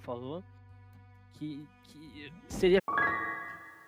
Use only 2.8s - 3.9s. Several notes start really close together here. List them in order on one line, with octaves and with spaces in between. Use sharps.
C#6 D6 G#6 B6 A#6